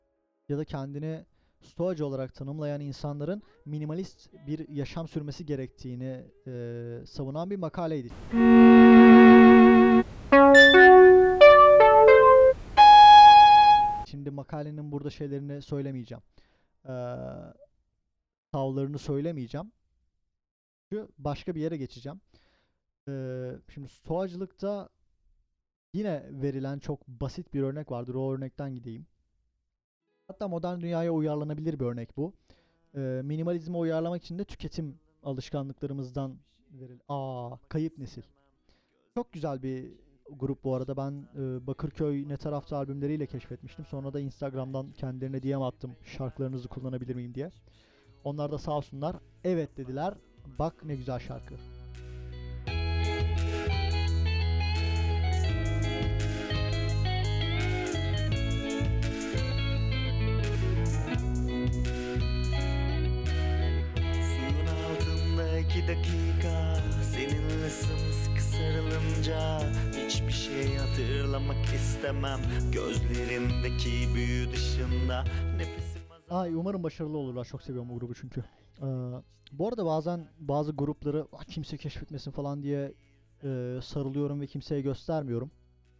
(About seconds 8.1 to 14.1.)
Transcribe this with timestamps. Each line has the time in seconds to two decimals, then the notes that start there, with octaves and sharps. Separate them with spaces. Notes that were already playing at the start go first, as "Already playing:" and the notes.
8.35 A#3 F#4
10.32 C#4
10.54 A6
10.74 F#4
11.41 D5
11.80 A4
12.07 C5
12.77 G#5